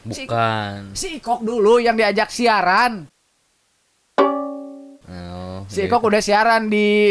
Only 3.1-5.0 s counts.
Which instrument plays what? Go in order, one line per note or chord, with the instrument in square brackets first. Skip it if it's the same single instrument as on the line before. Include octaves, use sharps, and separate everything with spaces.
[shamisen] C#4 G4 D5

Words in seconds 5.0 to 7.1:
Oh, si iya. Ikok udah siaran di